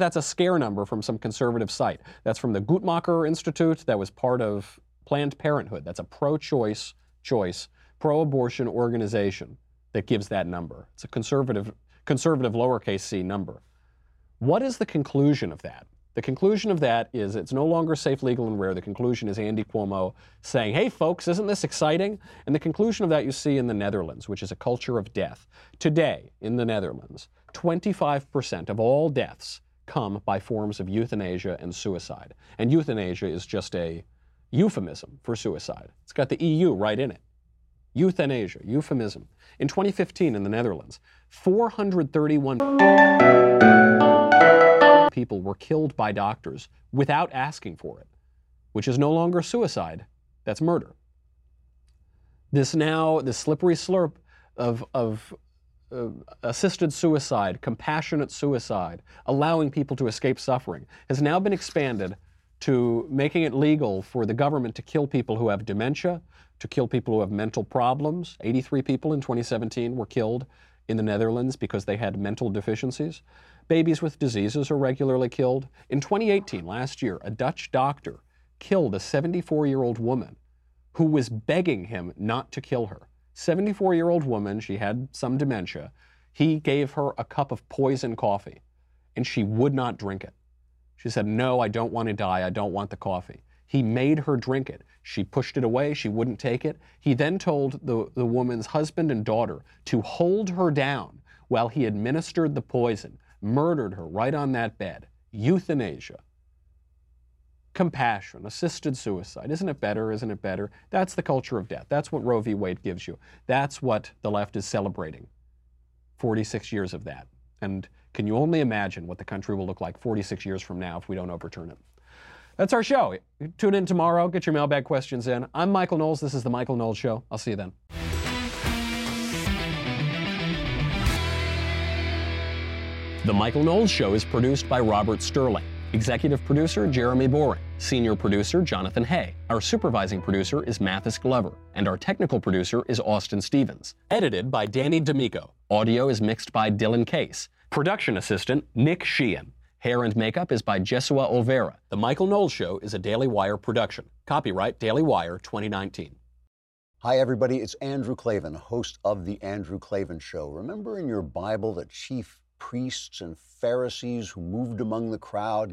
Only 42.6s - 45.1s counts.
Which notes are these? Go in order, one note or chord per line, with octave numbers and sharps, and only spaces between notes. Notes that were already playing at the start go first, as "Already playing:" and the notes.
Already playing: C#4
G3 A5
A5
B2 E5
A2 F#5
D4
F#5
E3 E5
E5
D4 D5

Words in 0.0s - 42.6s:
that's a scare number from some conservative site. That's from the Guttmacher Institute, that was part of Planned Parenthood. That's a pro choice, choice, pro abortion organization that gives that number. It's a conservative, conservative lowercase c number. What is the conclusion of that? The conclusion of that is it's no longer safe, legal, and rare. The conclusion is Andy Cuomo saying, hey, folks, isn't this exciting? And the conclusion of that you see in the Netherlands, which is a culture of death. Today, in the Netherlands, 25% of all deaths come by forms of euthanasia and suicide. And euthanasia is just a euphemism for suicide. It's got the EU right in it. Euthanasia, euphemism. In 2015 in the Netherlands, 431